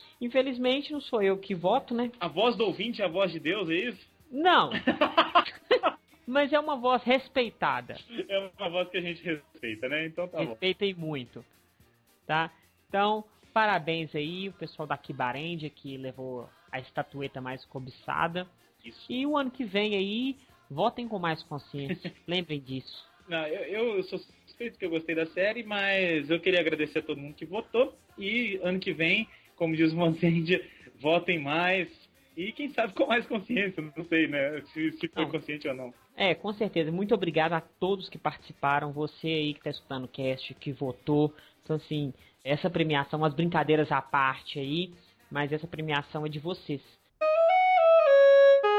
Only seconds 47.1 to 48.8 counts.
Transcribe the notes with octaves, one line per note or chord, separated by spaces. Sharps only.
D#5
E5
F#5
E5
D#5
C#5
G#4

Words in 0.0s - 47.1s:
infelizmente não sou eu que voto, né? A voz do ouvinte é a voz de Deus, é isso? Não. mas é uma voz respeitada. É uma voz que a gente respeita, né? Então tá bom. Respeitem muito, tá? Então, parabéns aí, o pessoal da Kibarend que levou a estatueta mais cobiçada. E o ano que vem aí, votem com mais consciência. Lembrem disso. Não, eu, eu sou suspeito que eu gostei da série, mas eu queria agradecer a todo mundo que votou. E ano que vem, como diz o Monsendia, votem mais. E quem sabe com mais consciência, não sei, né? Se, se foi Não. consciente ou não. É, com certeza. Muito obrigado a todos que participaram. Você aí que está escutando o cast, que votou. Então, assim, essa premiação, as brincadeiras à parte aí, mas essa premiação é de vocês.